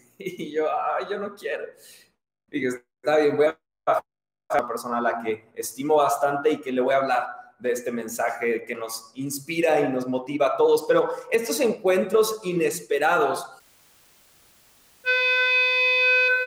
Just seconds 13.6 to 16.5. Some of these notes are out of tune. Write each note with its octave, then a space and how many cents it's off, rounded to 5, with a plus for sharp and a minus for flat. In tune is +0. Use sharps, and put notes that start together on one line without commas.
B4 +40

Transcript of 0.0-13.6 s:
Y yo, ay, yo no quiero. Y está bien, voy a bajar a la persona a la que estimo bastante y que le voy a hablar de este mensaje que nos inspira y nos motiva a todos. Pero estos encuentros inesperados